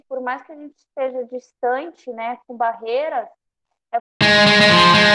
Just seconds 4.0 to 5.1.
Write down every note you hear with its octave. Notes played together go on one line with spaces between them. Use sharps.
G#3
G#3
G#3
F3
G#3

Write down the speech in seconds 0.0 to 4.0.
por mais que a gente esteja distante, né, com barreiras, é